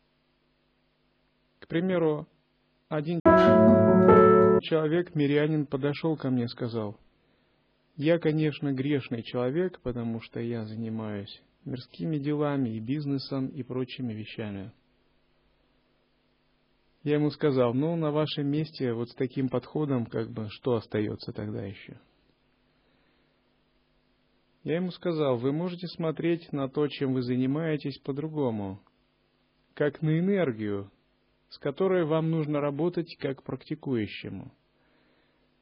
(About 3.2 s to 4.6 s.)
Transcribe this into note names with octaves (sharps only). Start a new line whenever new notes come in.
F#3 E4
A2
A2
F#3
F#3 A4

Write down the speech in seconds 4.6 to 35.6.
человек, мирянин, подошел ко мне и сказал, «Я, конечно, грешный человек, потому что я занимаюсь мирскими делами и бизнесом и прочими вещами». Я ему сказал, ну, на вашем месте вот с таким подходом, как бы, что остается тогда еще? Я ему сказал, вы можете смотреть на то, чем вы занимаетесь, по-другому, как на энергию, с которой вам нужно работать как практикующему.